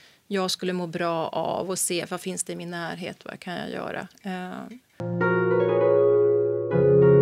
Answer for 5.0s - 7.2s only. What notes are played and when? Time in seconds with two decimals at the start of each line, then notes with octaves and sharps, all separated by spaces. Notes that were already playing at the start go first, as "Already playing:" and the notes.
Already playing: A#2 F3
5.20 F#4 A#4
5.50 B4
5.60 C#5
5.68 G#4 B4
5.80 G#4 B4
6.71 F2 C#3 F3 G#4 B4
7.01 F#4 A#4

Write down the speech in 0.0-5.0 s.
jag skulle må bra av och se vad finns det i min närhet, vad kan jag göra? Eh,